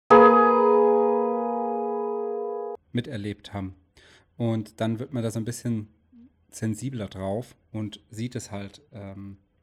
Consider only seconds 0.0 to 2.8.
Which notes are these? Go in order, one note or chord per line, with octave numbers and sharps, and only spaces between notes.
A#3 G#4 B4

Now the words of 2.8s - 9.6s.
miterlebt haben. Und dann wird man da so ein bisschen sensibler drauf und sieht es halt ähm,